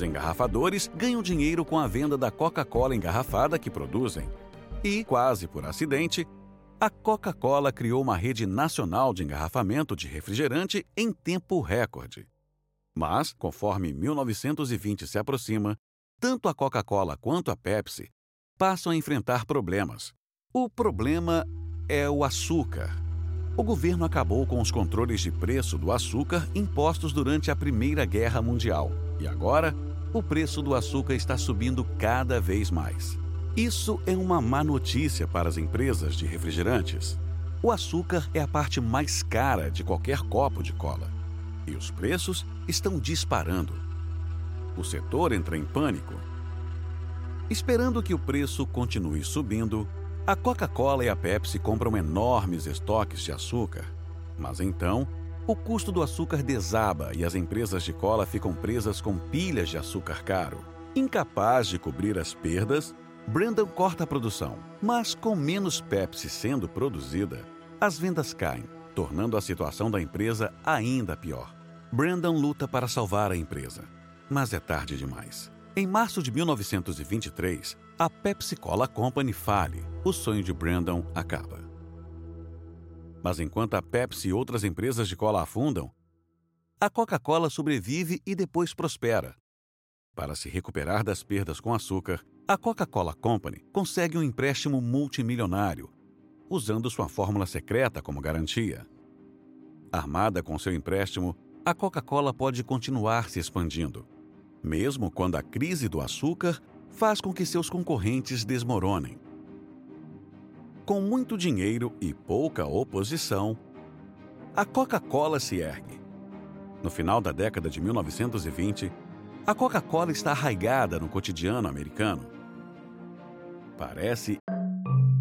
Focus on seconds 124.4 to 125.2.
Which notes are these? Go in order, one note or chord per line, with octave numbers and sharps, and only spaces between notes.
F#3
C3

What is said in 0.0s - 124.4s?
engarrafadores ganham dinheiro com a venda da Coca-Cola engarrafada que produzem. E, quase por acidente, a Coca-Cola criou uma rede nacional de engarrafamento de refrigerante em tempo recorde. Mas, conforme 1920 se aproxima, tanto a Coca-Cola quanto a Pepsi passam a enfrentar problemas. O problema é o açúcar. O governo acabou com os controles de preço do açúcar impostos durante a Primeira Guerra Mundial. E agora, o preço do açúcar está subindo cada vez mais. Isso é uma má notícia para as empresas de refrigerantes. O açúcar é a parte mais cara de qualquer copo de cola. E os preços estão disparando. O setor entra em pânico. Esperando que o preço continue subindo, a Coca-Cola e a Pepsi compram enormes estoques de açúcar. Mas então, o custo do açúcar desaba e as empresas de cola ficam presas com pilhas de açúcar caro. Incapaz de cobrir as perdas, Brandon corta a produção, mas com menos Pepsi sendo produzida, as vendas caem, tornando a situação da empresa ainda pior. Brandon luta para salvar a empresa, mas é tarde demais. Em março de 1923, a Pepsi Cola Company fale. O sonho de Brandon acaba. Mas enquanto a Pepsi e outras empresas de cola afundam, a Coca-Cola sobrevive e depois prospera. Para se recuperar das perdas com açúcar, a Coca-Cola Company consegue um empréstimo multimilionário, usando sua fórmula secreta como garantia. Armada com seu empréstimo, a Coca-Cola pode continuar se expandindo, mesmo quando a crise do açúcar faz com que seus concorrentes desmoronem. Com muito dinheiro e pouca oposição, a Coca-Cola se ergue. No final da década de 1920, a Coca-Cola está arraigada no cotidiano americano. Parece